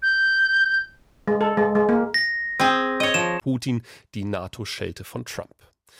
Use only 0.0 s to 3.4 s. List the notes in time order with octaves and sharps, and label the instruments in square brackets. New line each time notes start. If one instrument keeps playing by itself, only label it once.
[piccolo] G6
[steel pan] G#3
A4
G#3
G#3
A#3
[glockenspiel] A#6
[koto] C4 G#4
C#5 D#5
[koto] F3 [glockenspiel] E7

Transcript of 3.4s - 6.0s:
Putin, die NATO-Schelte von Trump.